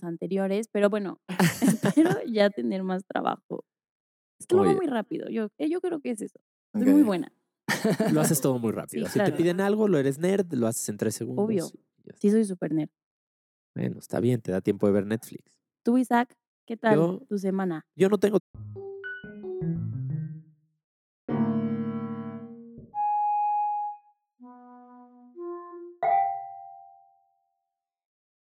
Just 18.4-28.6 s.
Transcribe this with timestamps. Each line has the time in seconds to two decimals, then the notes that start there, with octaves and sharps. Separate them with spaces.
18.55 G#2
18.76 G4
19.04 F#6
19.24 G#3
19.43 F#4
19.61 E3
19.76 A2
19.93 C3
20.10 D#3
21.29 A2 D3 A#3
22.94 G#5
24.40 B3
25.35 F4
26.03 F5 G5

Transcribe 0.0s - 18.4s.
anteriores. Pero bueno, espero ya tener más trabajo. Es que lo hago muy rápido. Yo, eh, yo creo que es eso. Soy muy buena. Lo haces todo muy rápido. Sí, si te piden algo, lo eres nerd, lo haces en tres segundos. Obvio. Sí, soy súper nerd. Bueno, está bien, te da tiempo de ver Netflix. Tú, Isaac, ¿qué tal Yo- tu semana? Yo no tengo